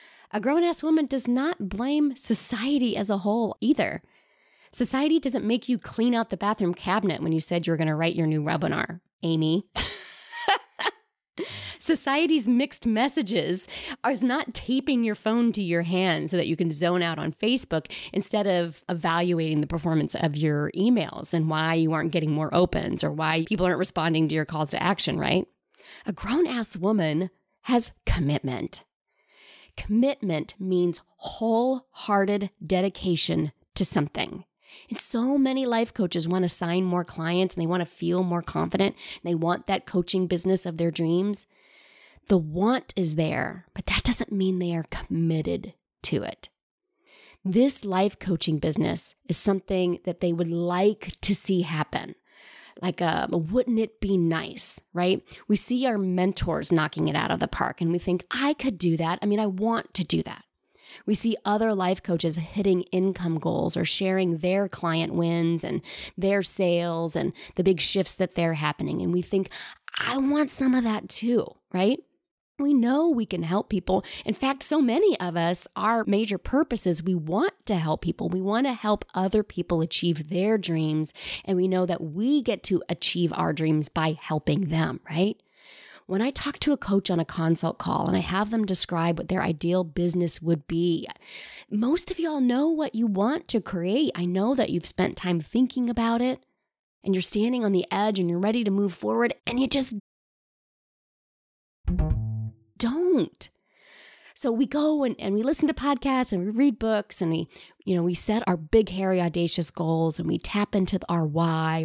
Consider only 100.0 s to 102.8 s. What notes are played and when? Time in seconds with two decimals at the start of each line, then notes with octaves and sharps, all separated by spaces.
101.88 F3
101.99 D#3
102.10 A2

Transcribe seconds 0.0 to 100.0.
a grown ass woman does not blame society as a whole either. Society doesn't make you clean out the bathroom cabinet when you said you were going to write your new webinar, Amy. Society's mixed messages is not taping your phone to your hand so that you can zone out on Facebook instead of evaluating the performance of your emails and why you aren't getting more opens or why people aren't responding to your calls to action, right? A grown ass woman has commitment. Commitment means wholehearted dedication to something. And so many life coaches want to sign more clients and they want to feel more confident. They want that coaching business of their dreams. The want is there, but that doesn't mean they are committed to it. This life coaching business is something that they would like to see happen. Like, um, wouldn't it be nice, right? We see our mentors knocking it out of the park and we think, I could do that. I mean, I want to do that. We see other life coaches hitting income goals or sharing their client wins and their sales and the big shifts that they're happening. And we think, I want some of that too, right? We know we can help people. In fact, so many of us, our major purpose is we want to help people. We want to help other people achieve their dreams. And we know that we get to achieve our dreams by helping them, right? When I talk to a coach on a consult call and I have them describe what their ideal business would be, most of y'all know what you want to create. I know that you've spent time thinking about it and you're standing on the edge and you're ready to move forward and you just